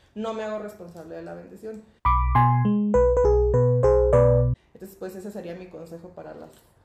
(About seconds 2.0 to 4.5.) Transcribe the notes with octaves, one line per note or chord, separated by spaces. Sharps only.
B1 B5 D6
B2 G#5 C6
G#3
B1 B4
B4
B1 G#4
B2 B4
B1 G#4 C5
B2 B4 D5